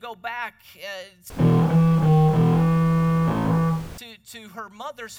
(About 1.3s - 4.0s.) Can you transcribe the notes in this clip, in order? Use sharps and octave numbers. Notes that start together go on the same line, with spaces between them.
B2 E3
E3
D#3
B2 E3
A2